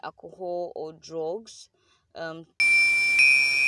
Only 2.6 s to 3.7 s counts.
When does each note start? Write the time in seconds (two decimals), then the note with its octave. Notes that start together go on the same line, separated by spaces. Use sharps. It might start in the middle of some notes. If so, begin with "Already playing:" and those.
Already playing: D7
3.19 D#7